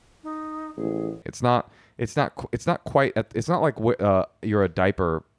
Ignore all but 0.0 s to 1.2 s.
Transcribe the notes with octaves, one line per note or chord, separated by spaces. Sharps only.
D#4
A1 G#4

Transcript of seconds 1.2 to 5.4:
It's not. It's not. It's not quite. At, it's not like uh, you're a diaper.